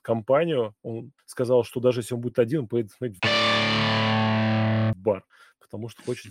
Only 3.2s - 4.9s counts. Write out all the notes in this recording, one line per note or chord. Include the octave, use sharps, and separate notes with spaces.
A2 D5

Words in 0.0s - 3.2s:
компанию. Он сказал, что даже если он будет один, он поедет смотреть